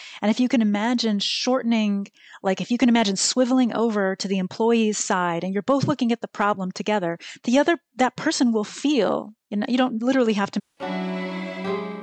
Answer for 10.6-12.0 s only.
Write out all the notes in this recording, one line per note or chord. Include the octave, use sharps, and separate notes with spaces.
F#3 C#4 D4 E4 F#4
G#3 G4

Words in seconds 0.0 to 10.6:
And if you can imagine shortening, like if you can imagine swiveling over to the employee's side and you're both looking at the problem together, the other that person will feel you don't literally have to